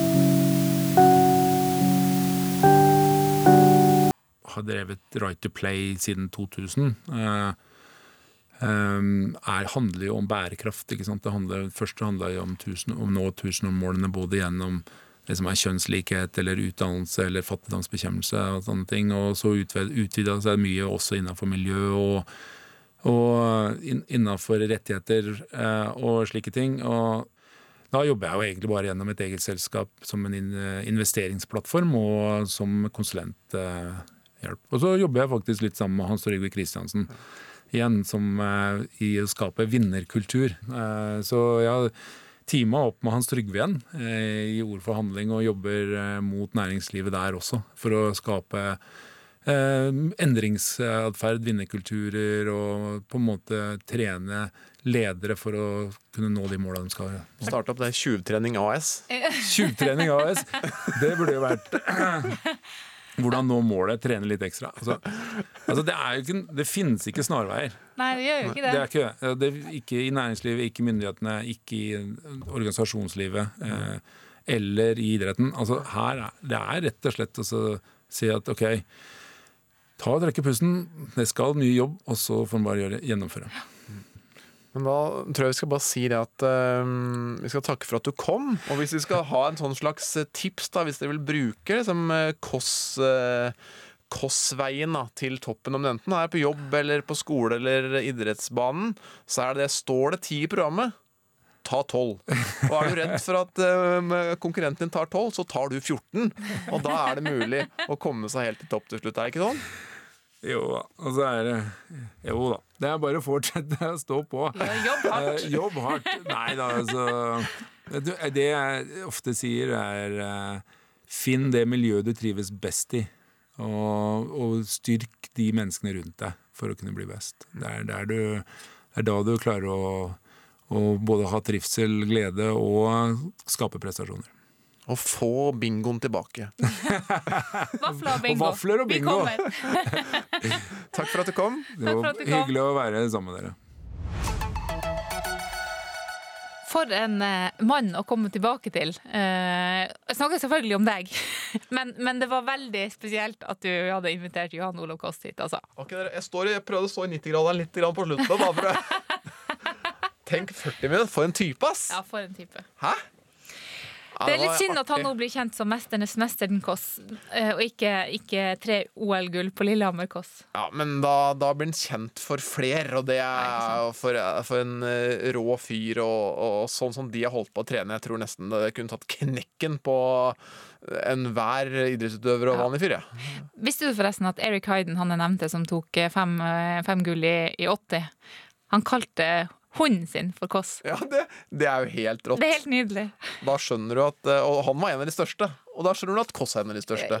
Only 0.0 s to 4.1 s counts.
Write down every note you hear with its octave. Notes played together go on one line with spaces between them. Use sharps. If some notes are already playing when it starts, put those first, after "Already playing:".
Already playing: C#3 F#3 C#4 E4 E5
C#3 F#3 C#4
C#3 F#3 C#4 F#4 F#5
C#3 F#3 C#4
D3 G3 D4 G4 G5
D3 G3 D4 F#4 F#5